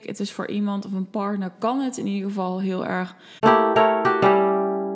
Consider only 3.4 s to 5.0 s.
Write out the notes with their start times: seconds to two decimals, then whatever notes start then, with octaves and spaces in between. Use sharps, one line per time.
3.43 A3 A#3 E4 G4
3.76 A3 E4 A#4 C#5
4.05 F#4 G4
4.22 G3 C#4 E4 G4